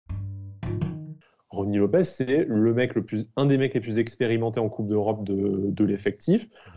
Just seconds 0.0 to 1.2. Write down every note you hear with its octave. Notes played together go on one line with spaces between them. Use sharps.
G2
G#2 F4
D#3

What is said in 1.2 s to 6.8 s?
Ronnie Lopez, c'est le mec le plus, un des mecs les plus expérimentés en Coupe d'Europe de, de l'effectif.